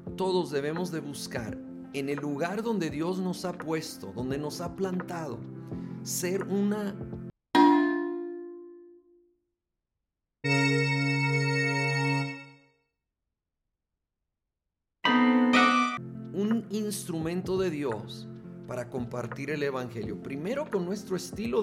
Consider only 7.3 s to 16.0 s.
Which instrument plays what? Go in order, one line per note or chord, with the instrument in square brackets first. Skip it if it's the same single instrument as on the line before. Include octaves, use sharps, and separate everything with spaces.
[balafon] A#3 D4 [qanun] F4
[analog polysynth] C#3 A#4 A#6 C#7 E7
[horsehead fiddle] B3 [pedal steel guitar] C4 A4 B5 [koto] D#4
[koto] D#5 E5 F#5 [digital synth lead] D6